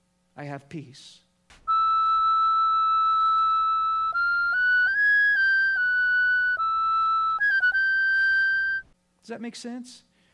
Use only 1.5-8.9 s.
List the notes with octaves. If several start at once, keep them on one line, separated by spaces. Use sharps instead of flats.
E6
F6
F#6
G6
G#6
G6
F#6
E6
G#6
G6
F#6
G6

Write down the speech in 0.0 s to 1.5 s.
I have peace.